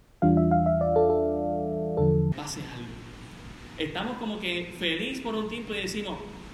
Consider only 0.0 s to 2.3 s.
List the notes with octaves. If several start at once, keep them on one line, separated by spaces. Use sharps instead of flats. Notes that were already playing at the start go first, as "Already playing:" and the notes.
E2 E3 G3 D4 F4 F5
E5
F5
E5
D5
A4
A4
E2 D3 F3 A4